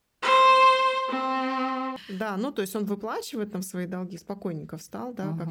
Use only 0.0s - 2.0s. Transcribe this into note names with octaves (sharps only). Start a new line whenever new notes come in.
C5
C4